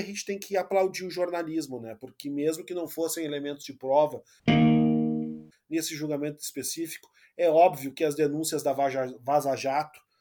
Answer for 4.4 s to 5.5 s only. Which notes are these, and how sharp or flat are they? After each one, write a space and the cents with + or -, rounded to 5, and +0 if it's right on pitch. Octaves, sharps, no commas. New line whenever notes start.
D#3 +0 A#3 +0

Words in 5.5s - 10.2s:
nesse julgamento específico, é óbvio que as denúncias da Vaza Jato